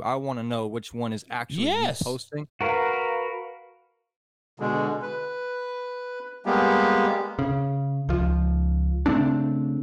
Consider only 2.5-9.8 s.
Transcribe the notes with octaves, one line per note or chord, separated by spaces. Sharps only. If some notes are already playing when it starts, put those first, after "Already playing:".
F#4 A#4 B4 F5
B2 D3 G#3
B4
G3 G#3 A#3 B3 G4
C#3
C#2 F3
C#3 A3 C4 D4